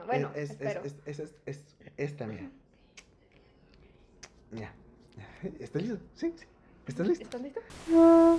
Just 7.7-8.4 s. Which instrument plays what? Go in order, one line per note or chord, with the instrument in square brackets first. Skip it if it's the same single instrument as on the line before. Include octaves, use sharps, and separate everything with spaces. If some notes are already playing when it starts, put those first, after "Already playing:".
[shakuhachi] E4